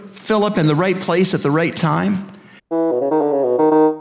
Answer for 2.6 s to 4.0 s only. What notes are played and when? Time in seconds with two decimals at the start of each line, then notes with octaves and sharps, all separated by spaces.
2.71 E3
2.91 B2
3.01 C#3
3.10 D#3
3.21 D3
3.32 C#3
3.44 B2
3.58 D#3
3.71 D#3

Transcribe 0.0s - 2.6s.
Philip in the right place at the right time.